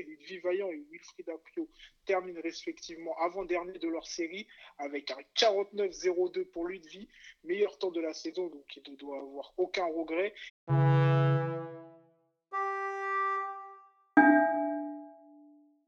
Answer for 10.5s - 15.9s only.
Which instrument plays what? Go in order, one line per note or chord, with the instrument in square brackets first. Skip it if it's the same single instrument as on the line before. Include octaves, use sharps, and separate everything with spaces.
[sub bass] C#3 [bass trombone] E3
[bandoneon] G4
[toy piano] D4 E5 G#5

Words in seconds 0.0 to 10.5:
Ludwig Vaillant et Wilfried Apio terminent respectivement avant-dernier de leur série avec un 49-02 pour Ludwig, meilleur temps de la saison, donc il ne doit avoir aucun regret,